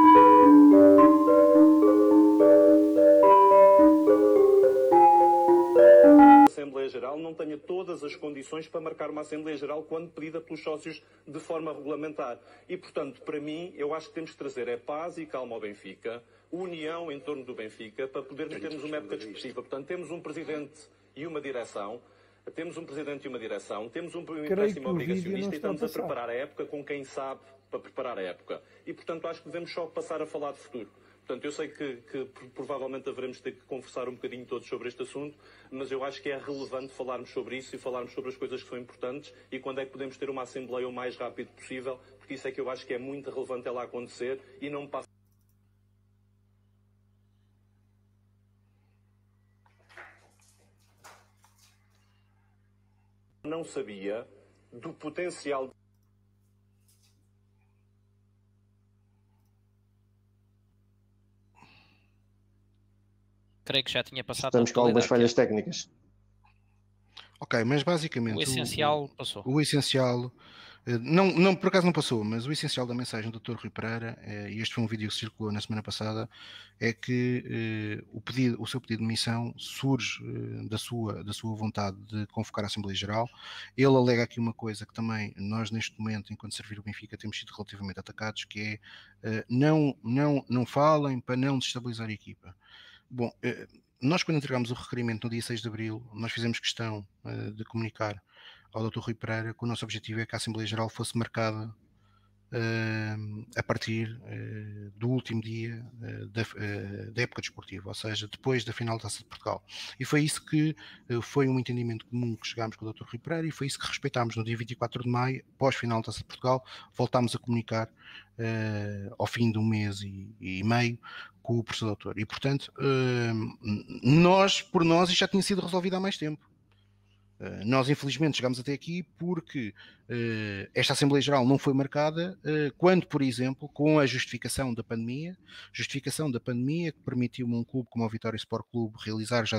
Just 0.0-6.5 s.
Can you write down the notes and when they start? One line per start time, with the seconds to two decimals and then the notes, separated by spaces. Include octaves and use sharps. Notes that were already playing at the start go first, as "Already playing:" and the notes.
Already playing: D#4 B5
0.15 G#4 B4
0.43 D4
0.71 G4 D5
0.98 D#4 C6
1.27 B4 D5
1.55 D#4
1.82 G#4
1.88 C5
2.11 D#4
2.40 G#4 B4 D5
2.68 D#4
2.96 B4 D5
3.23 G4 B5
3.51 D5
3.79 D#4
4.07 G#4 C5
4.36 G4
4.63 C5
4.91 F4 G#5
5.20 C5
5.48 F4
5.76 B4 D5
6.04 D4
6.19 G#5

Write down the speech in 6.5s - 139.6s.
Assembleia Geral não tenha todas as condições para marcar uma Assembleia Geral quando pedida pelos sócios de forma regulamentar. E, portanto, para mim, eu acho que temos que trazer é paz e calma ao Benfica, união em torno do Benfica, para podermos termos uma época expressiva. Portanto, temos um Presidente e uma direção, temos um Presidente e uma direção, temos um empréstimo obrigacionista e estamos a, a preparar a época com quem sabe para preparar a época. E, portanto, acho que devemos só passar a falar de futuro. Portanto, eu sei que, que, provavelmente haveremos ter que conversar um bocadinho todos sobre este assunto, mas eu acho que é relevante falarmos sobre isso e falarmos sobre as coisas que são importantes e quando é que podemos ter uma Assembleia o mais rápido possível, porque isso é que eu acho que é muito relevante ela acontecer e não passa. Não sabia do potencial. Creio que já tinha passado. Estamos com algumas falhas técnicas. Ok, mas basicamente. O essencial o, passou. O essencial eh, não, não, por acaso não passou, mas o essencial da mensagem do Dr. Rui Pereira, eh, e este foi um vídeo que circulou na semana passada, é que eh, o, pedido, o seu pedido de missão surge da, sua, da sua vontade de convocar a Assembleia Geral. Ele alega aqui uma coisa que também nós, neste momento, enquanto servir o Benfica, temos sido relativamente atacados, que é não, não, não falem para não destabilizar a equipa. Bom, nós quando entregamos o requerimento no dia 6 de Abril, nós fizemos questão de comunicar ao Dr. Rui Pereira que o nosso objetivo é que a Assembleia Geral fosse marcada a partir uh, do último dia uh, da, da, época desportiva, ou seja, depois da final da Taça de Portugal. E foi isso que foi um entendimento comum que chegámos com o Dr. Rui Pereira e foi isso que respeitámos no dia 24 de maio, pós-final da Taça de Portugal, voltámos a comunicar ao fim de um mês e, e meio com o professor doutor. E, portanto, nós, por nós, isto já tinha sido resolvido há mais tempo. Eh, nós, infelizmente, chegamos até aqui porque uh, esta Assembleia Geral não foi marcada uh, quando, por exemplo, com a justificação da pandemia, justificação da pandemia que permitiu a um clube como o Vitória Sport Clube realizar já